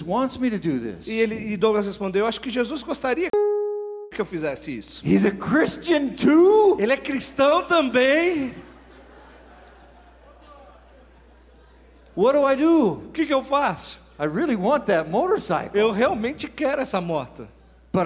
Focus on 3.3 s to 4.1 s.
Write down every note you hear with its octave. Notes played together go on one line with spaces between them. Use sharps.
G#4